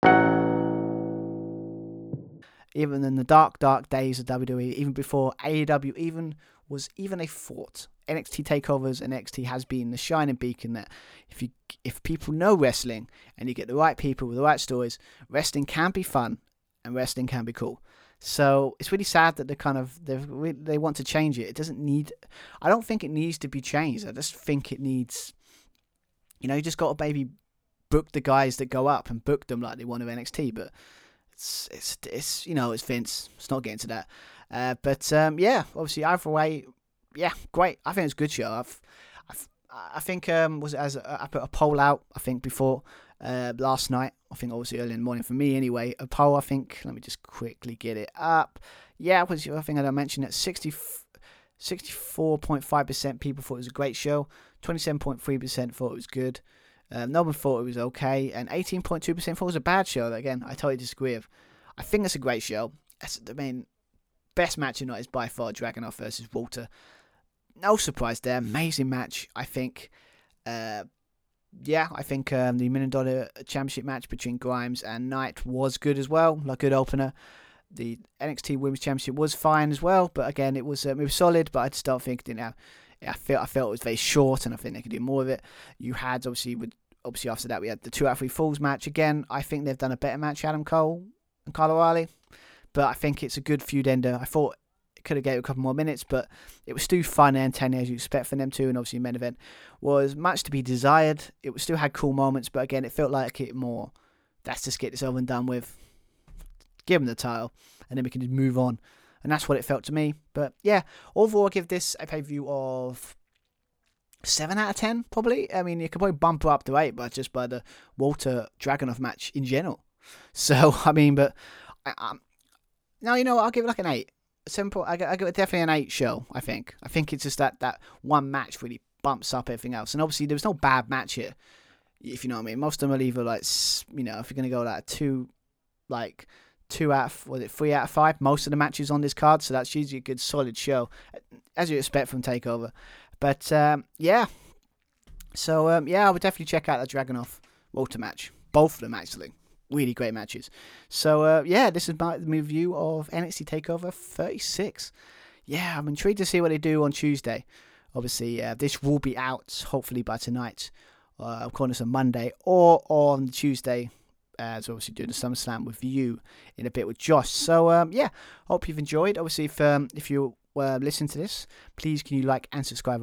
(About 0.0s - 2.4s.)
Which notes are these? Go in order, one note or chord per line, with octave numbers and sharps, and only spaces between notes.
A1 F#3 F#5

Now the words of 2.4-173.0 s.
Even in the dark, dark days of WWE, even before AEW even was even a thought. NXT takeovers and NXT has been the shining beacon that if you if people know wrestling and you get the right people with the right stories, wrestling can be fun and wrestling can be cool. So it's really sad that they kind of they they want to change it. It doesn't need. I don't think it needs to be changed. I just think it needs. You know, you just got to maybe book the guys that go up and book them like they want to NXT. But it's it's it's you know it's Vince. It's not getting to that. Uh, but um, yeah, obviously either way, yeah, great. I think it's a good show. I've, I've I think um, was it as I put a poll out. I think before uh, last night. I think obviously early in the morning for me anyway. A poll, I think. Let me just quickly get it up. Yeah, was I think I mentioned. 60, 64.5% people thought it was a great show. 27.3% thought it was good. Um, no one thought it was okay, and 18.2% thought it was a bad show. Again, I totally disagree with. I think it's a great show. It's, I mean, best match tonight is by far Dragunov versus Walter. No surprise there. Amazing match, I think. Uh, yeah, I think um, the million dollar championship match between Grimes and Knight was good as well, like good opener. The NXT Women's Championship was fine as well, but again, it was um, it was solid. But I just don't think. I felt I felt it was very short, and I think they could do more of it. You had obviously with obviously after that we had the two out of three falls match again. I think they've done a better match, Adam Cole and Kyle O'Reilly, but I think it's a good feud ender. I thought could have gave a couple more minutes, but it was still fun entertaining as you expect from them too. And obviously, main event was much to be desired. It was still had cool moments, but again, it felt like it more. Let's just get this over and done with. Give them the title, and then we can just move on. And that's what it felt to me. But yeah, overall, I give this a pay view of seven out of ten, probably. I mean, you could probably bump it up to eight, but just by the Walter Dragunov match in general. So I mean, but I, now you know what, I'll give it like an eight. Simple. I, give it definitely an eight show. I think. I think it's just that that one match really bumps up everything else. And obviously, there was no bad match here. If you know what I mean, most of them are either like you know, if you're gonna go like two, like two out of was it three out of five most of the matches on this card so that's usually a good solid show as you expect from takeover but um, yeah so um, yeah i would definitely check out the dragunov walter match both of them actually really great matches so uh, yeah this is my review of nxt takeover 36 yeah i'm intrigued to see what they do on tuesday obviously uh, this will be out hopefully by tonight uh, of course on monday or on tuesday as obviously doing the SummerSlam with you in a bit with Josh. So um, yeah, hope you've enjoyed. Obviously, if um, if you uh, listen to this, please can you like and subscribe